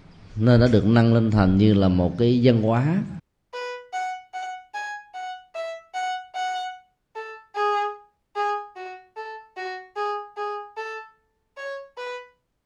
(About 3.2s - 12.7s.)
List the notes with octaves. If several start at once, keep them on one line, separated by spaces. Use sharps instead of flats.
B4
F#5
F#5
G#5
F#5
E5
F#5
F#5
A4
G#4
G#4
F#4
A4
F#4
G#4
G#4
A4
C#5
B4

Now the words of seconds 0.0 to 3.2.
nên đã được nâng lên thành như là một cái văn hóa